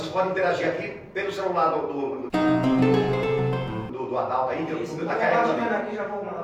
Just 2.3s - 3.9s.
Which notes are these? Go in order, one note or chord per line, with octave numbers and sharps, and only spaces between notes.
F#3 D#4
C3
C3 C4
F#3 A4
F#3 G#4
C3 C5
C3 A4
F#3
F#3 C5
A2